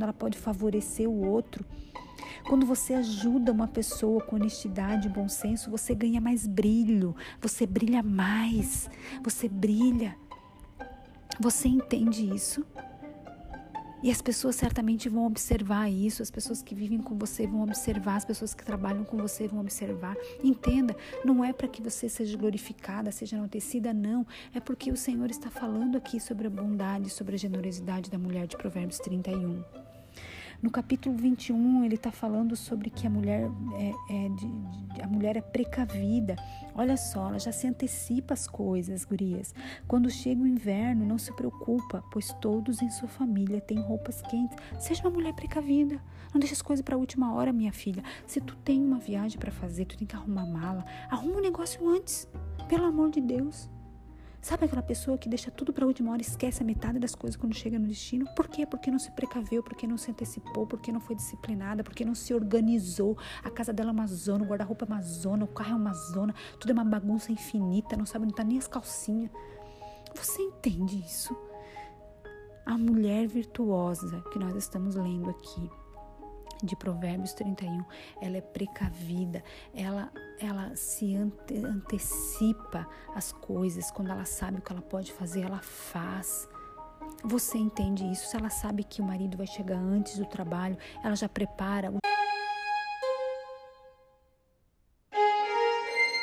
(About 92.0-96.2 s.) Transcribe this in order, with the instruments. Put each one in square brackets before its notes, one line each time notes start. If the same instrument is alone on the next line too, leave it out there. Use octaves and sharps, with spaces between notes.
[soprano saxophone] G#5
C5
[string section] G#4
A#4
C7